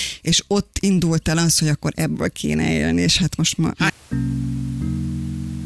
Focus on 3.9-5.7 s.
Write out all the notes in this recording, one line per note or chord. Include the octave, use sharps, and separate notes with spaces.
C2 C3 F#3 A#3 C#4
D#2 C#3 F#3 A#3 D#4